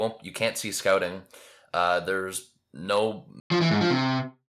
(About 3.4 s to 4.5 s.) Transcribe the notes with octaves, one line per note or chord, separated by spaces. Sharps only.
F3
E3
G#2
F3
C3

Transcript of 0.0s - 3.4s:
won't you can't see scouting uh, there's no